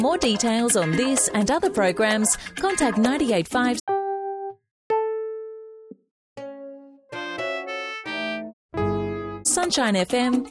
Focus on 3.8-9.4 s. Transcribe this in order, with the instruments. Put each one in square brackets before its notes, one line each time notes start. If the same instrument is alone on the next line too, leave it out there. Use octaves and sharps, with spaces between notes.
[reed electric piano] G4 G5
[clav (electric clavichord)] A4
[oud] C#4
[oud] F3 D4 [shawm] C5
[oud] C#4 F#4 [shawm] E5
[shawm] A4
[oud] E2 A3 D#4 [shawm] G4
[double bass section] G1 [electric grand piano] E4 G#4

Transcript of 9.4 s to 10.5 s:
Sunshine FM,